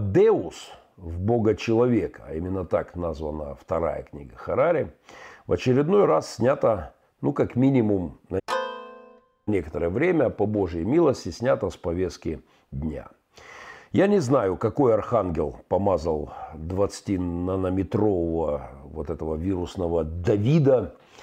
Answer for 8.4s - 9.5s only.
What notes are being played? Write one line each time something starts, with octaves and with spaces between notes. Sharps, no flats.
A3 B3 C5